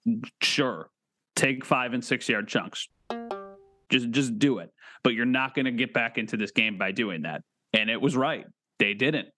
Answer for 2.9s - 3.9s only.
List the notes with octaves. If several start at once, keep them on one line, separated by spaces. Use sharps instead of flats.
A#3
G3